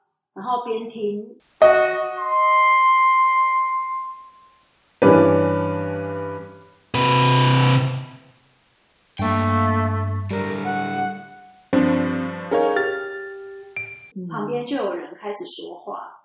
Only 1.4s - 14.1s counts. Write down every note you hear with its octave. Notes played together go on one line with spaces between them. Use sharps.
F#4 D#5
C6
G2 E3 C#4 D4 B4
C3 B4
G2 A3 A#3 G5
A2 D3 G3 A#4
F#5
G2 F3 C4 D4
C#4 D#4 G#4 A#4 C#5 F5
G4 F6 A6
D7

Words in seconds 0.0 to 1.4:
然后边听，